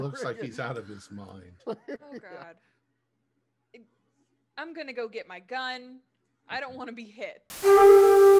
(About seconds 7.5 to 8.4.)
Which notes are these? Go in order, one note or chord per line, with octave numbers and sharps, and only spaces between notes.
G4
A4
G4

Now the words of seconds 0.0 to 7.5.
looks like he's out of his mind. Oh God. I'm gonna go get my gun. I don't want to be hit